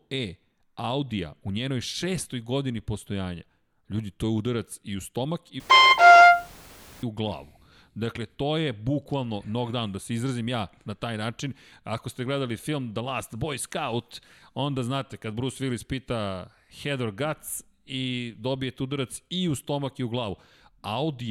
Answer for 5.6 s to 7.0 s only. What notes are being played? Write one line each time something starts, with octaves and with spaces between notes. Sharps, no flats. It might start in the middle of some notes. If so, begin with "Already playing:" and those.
C6
F5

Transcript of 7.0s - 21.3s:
u glavu. Dakle, to je bukvalno knockdown, da se izrazim ja na taj način. Ako ste gledali film The Last Boy Scout, onda znate kad Bruce Willis pita head or guts i dobijete udarac i u stomak i u glavu. Audi